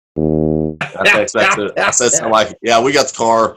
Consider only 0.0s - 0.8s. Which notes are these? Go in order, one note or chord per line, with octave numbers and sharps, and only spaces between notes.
D#2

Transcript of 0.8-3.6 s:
text back to, I said something like, "Yeah, we got the car.